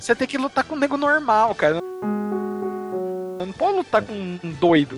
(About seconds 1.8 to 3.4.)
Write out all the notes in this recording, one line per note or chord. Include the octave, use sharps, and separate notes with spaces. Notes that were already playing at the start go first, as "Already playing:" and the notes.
Already playing: F#4
G#3
F#4
F#4
F#3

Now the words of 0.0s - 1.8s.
Você tem que lutar com um nego normal, cara.